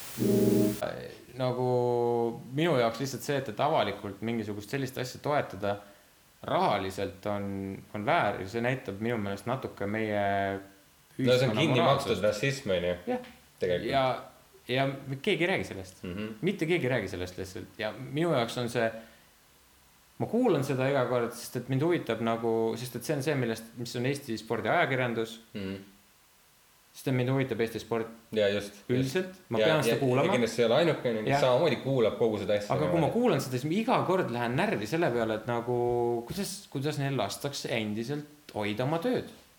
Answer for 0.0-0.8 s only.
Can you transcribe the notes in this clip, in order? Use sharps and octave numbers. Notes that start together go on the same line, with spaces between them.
B1 A#2 G#3 D#4 G4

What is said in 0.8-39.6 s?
nagu minu jaoks lihtsalt see, et, et avalikult mingisugust sellist asja toetada rahaliselt on, on väär ja see näitab minu meelest natuke meie. no see on kinni makstud rassism on ju, tegelikult. ja, ja keegi ei räägi sellest mm. -hmm. mitte keegi ei räägi sellest lihtsalt ja minu jaoks on see. ma kuulan seda iga kord, sest et mind huvitab nagu, sest et see on see, millest, mis on Eesti spordiajakirjandus. Sest mind huvitab Eesti sport ja just. üldiselt, ma pean seda kuulama. kindlasti ei ole ainukene, kes samamoodi kuulab kogu seda asja. aga kui ma kuulan seda, siis ma iga kord lähen närvi selle peale, et nagu kuidas, kuidas neil lastakse endiselt hoida oma tööd.